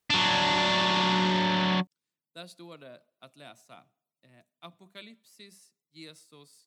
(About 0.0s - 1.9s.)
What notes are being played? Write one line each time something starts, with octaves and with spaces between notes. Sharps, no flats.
F#3 D4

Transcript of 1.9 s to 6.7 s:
Där står det att läsa eh, Apokalypsis Jesus